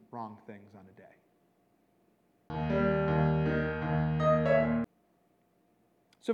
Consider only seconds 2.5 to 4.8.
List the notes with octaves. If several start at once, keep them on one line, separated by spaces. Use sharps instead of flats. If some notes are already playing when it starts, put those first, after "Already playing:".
Already playing: D#2 D#3
G3
D#2
D#3
D#2
A#3 D#5
C#5 E5
A#2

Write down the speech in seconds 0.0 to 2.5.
wrong things on a day.